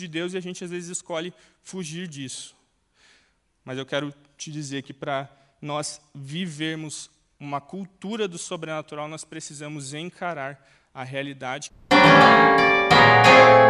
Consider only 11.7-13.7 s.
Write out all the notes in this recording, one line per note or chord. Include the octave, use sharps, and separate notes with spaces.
F#3 G3 D4
E3 A3 C#4
G3 A#3
D5
A#2 F#3 G#3 B3 A#4
A#2 A3 C4 G#4 C#5 G#5